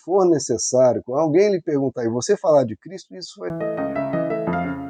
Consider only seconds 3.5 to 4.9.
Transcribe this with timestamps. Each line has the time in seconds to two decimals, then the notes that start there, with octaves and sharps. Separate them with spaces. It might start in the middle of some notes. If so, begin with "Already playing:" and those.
Already playing: E3
3.60 A3 D#5
3.77 C#2 D#5
3.96 C#3 E5
4.13 E3 D#5
4.30 A3 E5
4.47 F2
4.53 F5
4.64 C#3